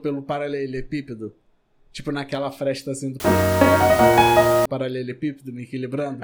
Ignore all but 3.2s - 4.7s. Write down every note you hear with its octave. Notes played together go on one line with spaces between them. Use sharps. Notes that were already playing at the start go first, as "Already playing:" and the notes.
F#2 F#3 A#3 D#4
C#4
D#4
F#5
D#5
A#2 A#3 F#5
G#5
D#5